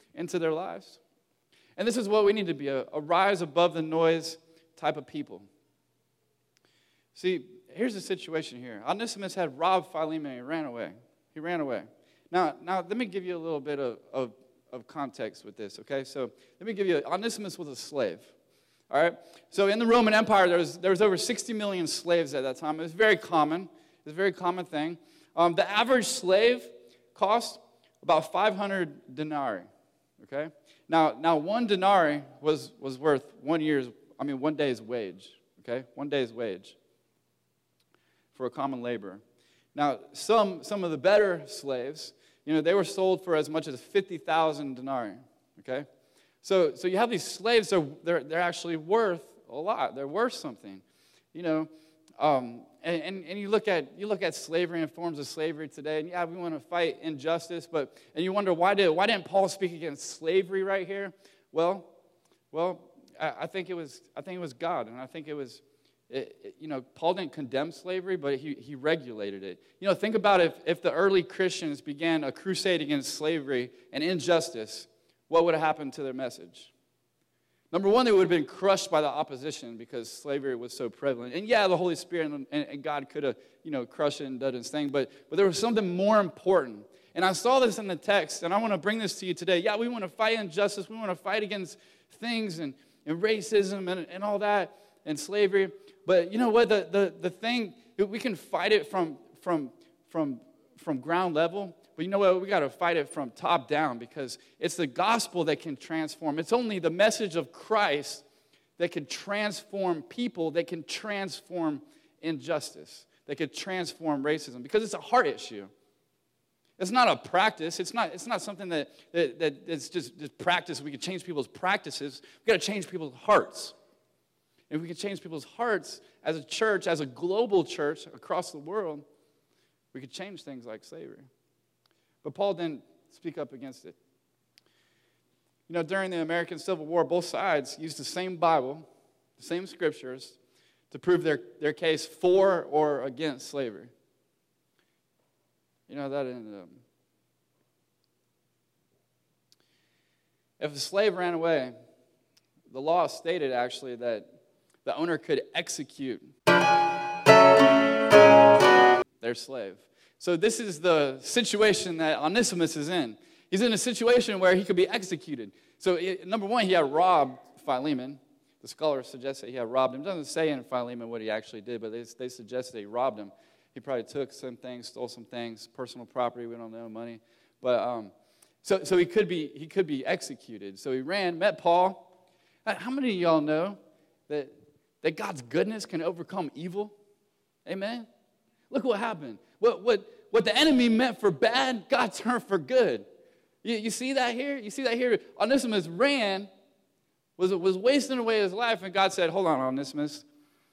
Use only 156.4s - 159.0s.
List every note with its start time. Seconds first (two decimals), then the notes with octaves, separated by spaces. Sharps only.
156.47 F3 D4 B4
156.61 G#5
157.26 F#3 C#4 A4 E5
157.57 A3 C#4
158.11 A#2 G#3 C#4 G#5
158.60 B3 D4 F#4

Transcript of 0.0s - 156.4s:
into their lives. And this is what we need to be a, a rise above the noise type of people. See, here's the situation here Onesimus had robbed Philemon and ran away. He ran away. Now, now let me give you a little bit of, of, of context with this, okay? So let me give you Onesimus was a slave. All right? So in the Roman Empire, there was, there was over 60 million slaves at that time. It was very common. It was a very common thing. Um, the average slave cost about 500 denarii. Okay? Now, now one denarii was, was worth one year's, I mean, one day's wage. Okay? One day's wage for a common laborer. Now, some, some of the better slaves, you know, they were sold for as much as 50,000 denarii. Okay? So, so you have these slaves, they're, they're, they're actually worth a lot. They're worth something. You know, um, and, and, and, you look at you look at slavery and forms of slavery today, and yeah, we want to fight injustice, but and you wonder why did why didn't Paul speak against slavery right here? Well, well, I, I think it was I think it was God, and I think it was it, it, you know, Paul didn't condemn slavery, but he, he regulated it. You know, think about if, if the early Christians began a crusade against slavery and injustice, what would have happened to their message? Number one, they would have been crushed by the opposition because slavery was so prevalent. And yeah, the Holy Spirit and, and God could have, you know, crushed it and done his thing, but, but there was something more important. And I saw this in the text, and I want to bring this to you today. Yeah, we want to fight injustice, we want to fight against things and, and racism and, and all that and slavery. But you know what? The, the, the thing, we can fight it from, from, from, from ground level, but you know what? We got to fight it from top down because it's the gospel that can transform. It's only the message of Christ that can transform people, that can transform injustice, that can transform racism because it's a heart issue. It's not a practice. It's not, it's not something that, that, that it's just, just practice. We can change people's practices. We've got to change people's hearts. If we can change people's hearts as a church, as a global church across the world, we could change things like slavery. But Paul didn't speak up against it. You know, during the American Civil War, both sides used the same Bible, the same scriptures, to prove their, their case for or against slavery. You know, that ended up. Um, if a slave ran away, the law stated actually that the owner could execute